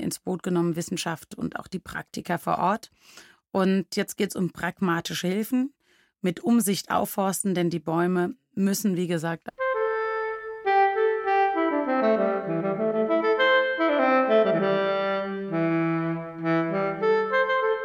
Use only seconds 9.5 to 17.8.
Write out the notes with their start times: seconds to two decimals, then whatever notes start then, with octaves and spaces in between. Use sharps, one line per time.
9.60 C5
9.74 A4
10.65 G4
10.96 A4
11.25 G4
11.56 E4
11.71 D4
11.87 C4
12.02 A3
12.17 G3
12.47 E3
12.62 G3
12.78 A3
12.92 A3
13.08 E4
13.23 A4
13.38 C5
13.79 E4
13.89 D4
13.99 C4
14.29 A3
14.44 G3
14.52 E3
14.59 G3
15.50 E3
16.41 E3
16.71 G3
17.02 A4
17.32 C5
17.48 C5
17.62 A4